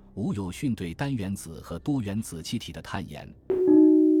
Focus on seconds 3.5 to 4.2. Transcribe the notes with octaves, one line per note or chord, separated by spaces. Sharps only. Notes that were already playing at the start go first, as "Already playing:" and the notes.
Already playing: F#4
D#4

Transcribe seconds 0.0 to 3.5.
吴有训对单原子和多原子气体的探研，